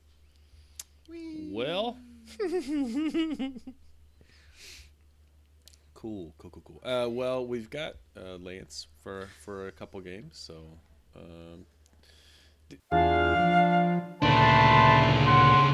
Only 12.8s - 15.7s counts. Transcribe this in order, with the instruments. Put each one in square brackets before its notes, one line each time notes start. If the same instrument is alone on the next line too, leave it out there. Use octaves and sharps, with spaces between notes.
[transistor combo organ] E2 F4 G#4 [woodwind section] D4 F5
[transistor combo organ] F3
[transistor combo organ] D2 A#2 [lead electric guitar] C#3 D4 [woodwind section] A3 C6 [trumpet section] B4 A5
[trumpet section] F#5 C6